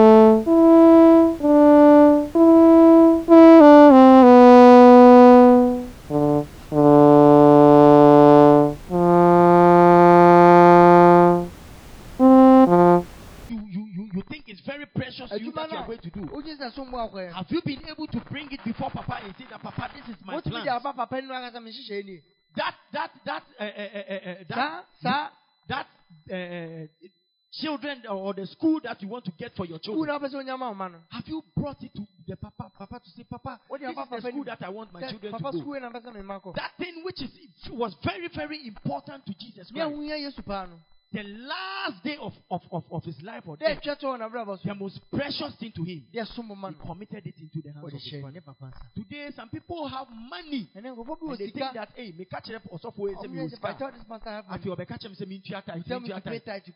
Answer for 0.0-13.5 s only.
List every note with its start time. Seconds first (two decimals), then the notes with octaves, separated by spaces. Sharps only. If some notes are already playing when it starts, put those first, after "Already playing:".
Already playing: A3
0.48 E4
1.42 D4
2.36 E4
3.29 E4
3.61 D4
3.92 C4
4.23 B3
6.10 D3
6.73 D3
8.92 F3
12.20 C4
12.67 F3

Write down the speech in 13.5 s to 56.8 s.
you, you, you, you think is very precious to you that you are going to do. wogye sɛ so mmoa akɔyɛ Have you been able to bring it before Papa and say that Papa, this is my plan? de aba papa no akasa menhyehyɛe nie That that that uh, uh, uh, uh, that saa that uh, children or the school that you want to get for your children. na wopɛ sɛ onyama wo ma no Have you brought it to the Papa, Papa to say, Papa, this is the school that I want my children papa to go. school na mpɛ sɛ mema kɔ That thing which is was very very important to Jesus Christ. Ahohia yesu paa no The last day of of of, of his life or death, ɛtwa to wɔ the most precious thing to him, deɛ som ma he committed it into the hands of his hyɛ father. ne papa nsa Today, some people have money ɛnɛ nkurɔfoɔ bi and wɔ they think that, hey, me catch up or so for Ɔmo yɛ sɛ, if I tell this pastor I have money, be catch him say me tell me me to pay tithe,